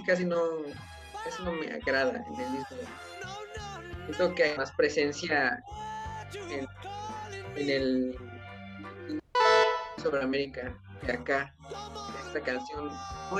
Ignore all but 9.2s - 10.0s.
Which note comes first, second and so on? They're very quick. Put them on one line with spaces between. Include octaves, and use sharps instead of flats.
B4 A4 E5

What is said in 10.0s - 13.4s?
sobre América que acá. Esta canción no